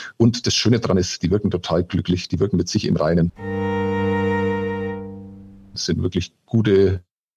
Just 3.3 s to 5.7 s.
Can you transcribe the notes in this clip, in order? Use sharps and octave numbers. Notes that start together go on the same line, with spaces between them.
G2 A#4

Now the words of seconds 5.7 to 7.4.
sind wirklich gut gute